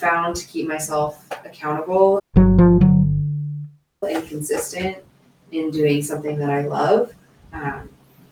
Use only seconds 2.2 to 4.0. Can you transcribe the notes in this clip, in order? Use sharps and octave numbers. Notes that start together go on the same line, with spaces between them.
G1 F#3
F3
D3 F#3